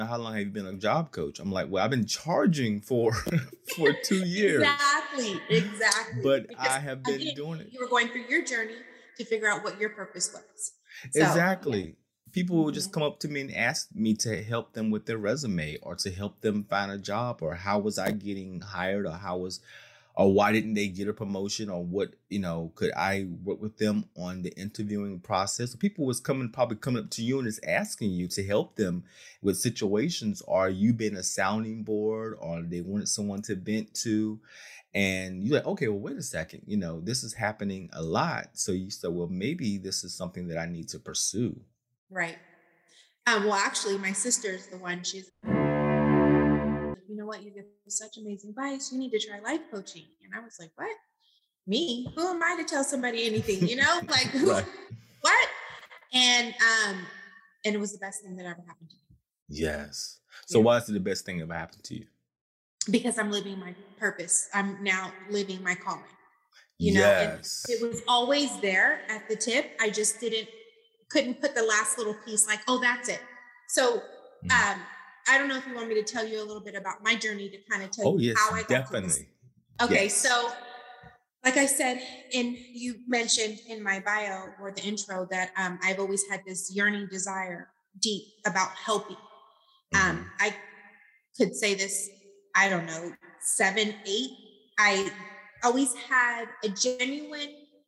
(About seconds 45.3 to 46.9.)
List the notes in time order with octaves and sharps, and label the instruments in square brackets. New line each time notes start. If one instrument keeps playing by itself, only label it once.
[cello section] D2 A3